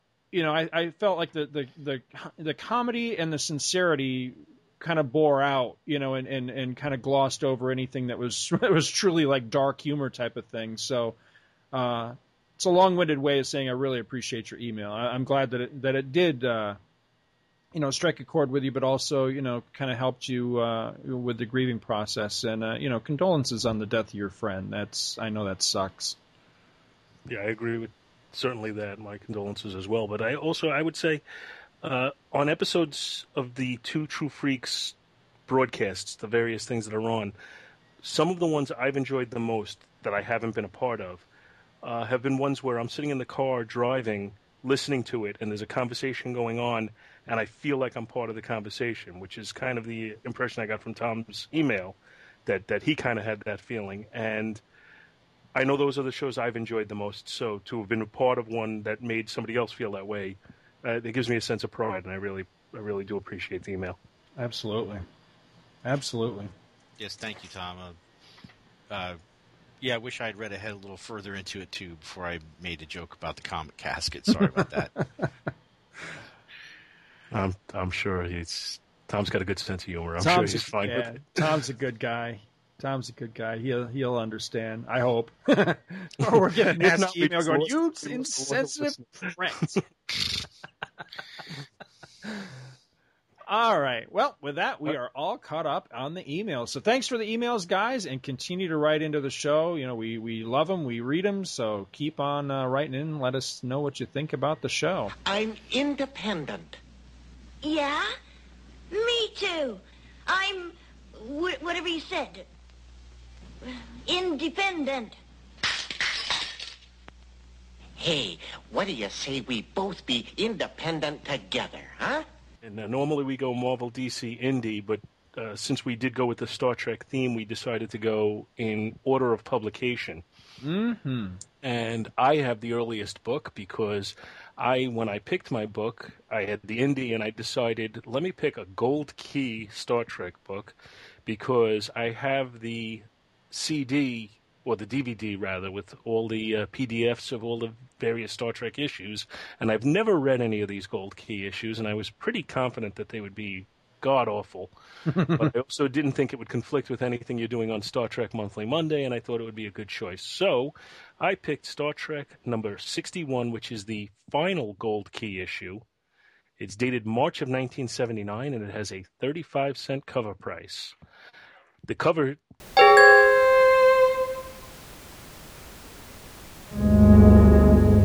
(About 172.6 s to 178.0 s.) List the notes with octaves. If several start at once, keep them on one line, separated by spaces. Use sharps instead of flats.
G#4 B4 C#5 G5
C5 G#6
G1 D2 G#3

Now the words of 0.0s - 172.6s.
you know, I, I felt like the, the the the comedy and the sincerity kind of bore out, you know, and, and, and kind of glossed over anything that was that was truly like dark humor type of thing. So, uh, it's a long-winded way of saying I really appreciate your email. I, I'm glad that it that it did, uh, you know, strike a chord with you, but also you know, kind of helped you uh, with the grieving process. And uh, you know, condolences on the death of your friend. That's I know that sucks. Yeah, I agree with certainly that. My condolences as well. But I also I would say uh, on episodes of the Two True Freaks broadcasts, the various things that are on, some of the ones I've enjoyed the most that I haven't been a part of uh, have been ones where I'm sitting in the car driving, listening to it, and there's a conversation going on, and I feel like I'm part of the conversation, which is kind of the impression I got from Tom's email that that he kind of had that feeling, and I know those are the shows I've enjoyed the most. So to have been a part of one that made somebody else feel that way, uh, it gives me a sense of pride, and I really I really do appreciate the email. Absolutely, absolutely. Yes, thank you, Tom. Uh, uh, yeah, I wish I had read ahead a little further into it too before I made a joke about the comic casket. Sorry about that. I'm I'm sure he's Tom's got a good sense of humor. I'm Tom's sure he's a, fine yeah, with it. Tom's a good guy. Tom's a good guy. He'll he'll understand. I hope. or we're getting a If not, nasty we email going, "You we lost a lot of insensitive pricks." All right. Well, with that, we are all caught up on the emails. So thanks for the emails, guys, and continue to write into the show. You know, we we love them, we read them. So keep on uh, writing in. Let us know what you think about the show. I'm independent. Yeah? Me too. I'm wh- whatever you said. Independent. Hey, what do you say we both be independent together, huh? And uh, normally we go Marvel, DC, Indie, but uh, since we did go with the Star Trek theme, we decided to go in order of publication. Mm-hmm. And I have the earliest book because I, when I picked my book, I had the Indie, and I decided let me pick a Gold Key Star Trek book because I have the CD or the DVD rather with all the uh, PDFs of all the various Star Trek issues, and I've never read any of these Gold Key issues, and I was pretty confident that they would be god awful. but I also didn't think it would conflict with anything you're doing on Star Trek Monthly Monday, and I thought it would be a good choice. So I picked Star Trek number 61, which is the final Gold Key issue. It's dated March of 1979, and it has a 35 cent cover price. The cover